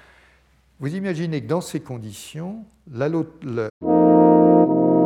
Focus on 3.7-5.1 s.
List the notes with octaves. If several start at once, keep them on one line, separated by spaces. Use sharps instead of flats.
F2 F3 A#3 D#4
C3 F3 A#3 D#4